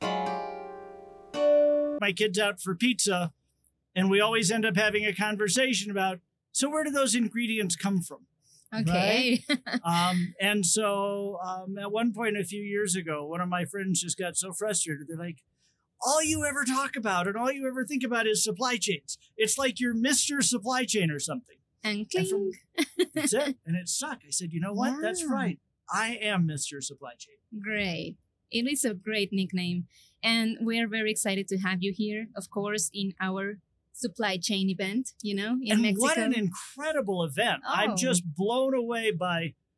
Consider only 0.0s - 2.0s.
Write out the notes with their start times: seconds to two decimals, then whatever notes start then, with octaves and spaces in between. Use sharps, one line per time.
0.01 F#3 G#3 F4 B5
0.26 G4
1.34 D4 F#4 D5